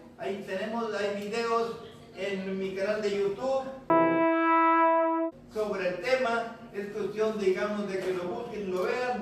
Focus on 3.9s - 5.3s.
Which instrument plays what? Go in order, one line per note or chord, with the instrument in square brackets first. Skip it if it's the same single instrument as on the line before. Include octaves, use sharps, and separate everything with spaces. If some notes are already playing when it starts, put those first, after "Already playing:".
Already playing: [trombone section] F2 C3 E3 E4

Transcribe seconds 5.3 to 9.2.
sobre el tema. Es cuestión, digamos, de que lo busquen lo vean.